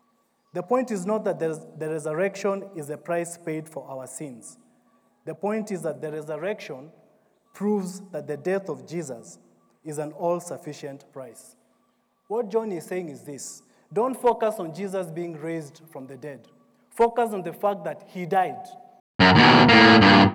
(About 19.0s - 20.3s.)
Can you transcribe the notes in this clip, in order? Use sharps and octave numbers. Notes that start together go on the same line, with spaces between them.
F#2
D#2 B2
A2 A#3
G2 A#2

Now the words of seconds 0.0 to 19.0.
the point is not that the resurrection is a price paid for our sins. The point is that the resurrection proves that the death of Jesus is an all sufficient price. What John is saying is this don't focus on Jesus being raised from the dead, focus on the fact that he died.